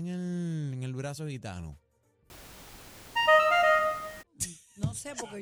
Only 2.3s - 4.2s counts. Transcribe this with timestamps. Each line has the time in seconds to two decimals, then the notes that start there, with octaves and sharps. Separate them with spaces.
3.16 A#5
3.28 D#5
3.39 E6
3.51 F5
3.63 D#5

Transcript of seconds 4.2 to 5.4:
No sé, porque